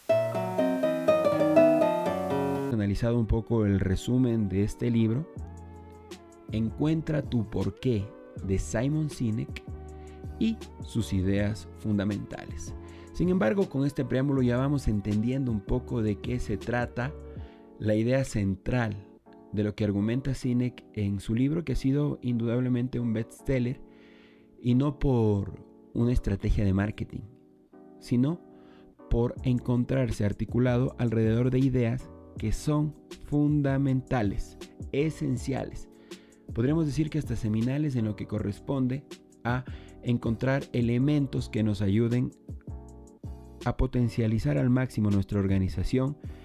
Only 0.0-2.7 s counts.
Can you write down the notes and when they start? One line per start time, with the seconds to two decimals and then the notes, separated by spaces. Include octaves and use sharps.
0.09 A#2 E5
0.34 F#3 E5
0.58 C4 D#5
0.83 E3 D#5
1.08 F#2 D#5
1.25 D5
1.32 D#3
1.40 D5
1.56 B3 E5
1.81 F3 D#5
2.06 F#2 D5
2.30 C#3
2.55 C#4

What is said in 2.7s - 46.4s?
analizado un poco el resumen de este libro. Encuentra tu porqué de Simon Sinek y sus ideas fundamentales. Sin embargo, con este preámbulo ya vamos entendiendo un poco de qué se trata la idea central de lo que argumenta Sinek en su libro, que ha sido indudablemente un bestseller, y no por una estrategia de marketing, sino por encontrarse articulado alrededor de ideas que son fundamentales, esenciales. Podríamos decir que hasta seminales en lo que corresponde a encontrar elementos que nos ayuden a potencializar al máximo nuestra organización,